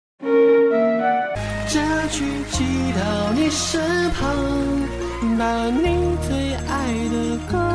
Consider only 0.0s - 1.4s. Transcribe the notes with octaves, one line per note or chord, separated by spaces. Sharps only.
C#4 A#4
A#3 E5
D5 F#5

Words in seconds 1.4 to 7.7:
这句寄到你身旁，把你最爱的歌